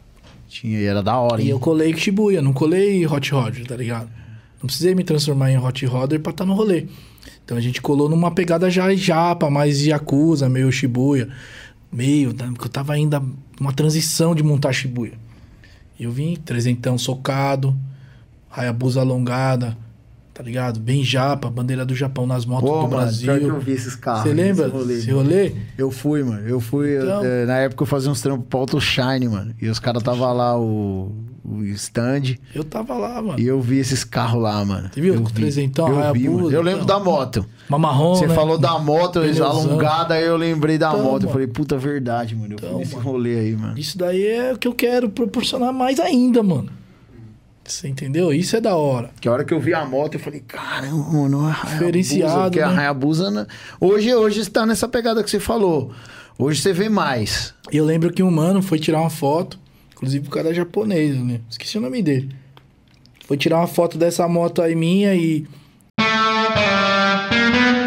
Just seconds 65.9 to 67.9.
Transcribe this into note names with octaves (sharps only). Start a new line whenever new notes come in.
A3
G#3
G3
A#3
B3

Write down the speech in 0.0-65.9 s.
Tinha, e era da hora, E hein? eu colei Shibuya, não colei Hot Rod, tá ligado? Não precisei me transformar em Hot Rodder pra estar no rolê. Então a gente colou numa pegada já japa, mais Yakuza, meio Shibuya. Meio, tá? porque eu tava ainda numa transição de montar Shibuya. E eu vim, trezentão socado, Hayabusa alongada, tá ligado? Bem japa, bandeira do Japão nas motos Pô, do mano, Brasil. pior que eu vi esses carros. Você lembra esse rolê. esse rolê? Eu fui, mano. Eu fui. Então. eh, na época eu fazia uns trampos pro Auto Shine, mano. E os caras tava lá, o, o stand. Eu tava lá, mano. E eu vi esses carros lá, mano. Você viu? Eu Com vi. trezentão, eu vi, mano. Eu lembro então. da moto. Uma marrom, Você né? falou da moto alongada, aí eu lembrei da Então, moto. Eu mano. falei, puta verdade, mano. Eu Então, fui nesse mano. rolê aí, mano. Isso daí é o que eu quero proporcionar mais ainda, mano. Você entendeu? Isso é da hora. Que a hora que eu vi a moto, eu falei, caramba, mano, a Hayabusa, Diferenciado, Porque a né? Hayabusa... né? Hoje, hoje está nessa pegada que você falou. Hoje você vê mais. Eu lembro que um mano foi tirar uma foto, inclusive o cara é japonês, né? Esqueci o nome dele. Foi tirar uma foto dessa moto aí minha e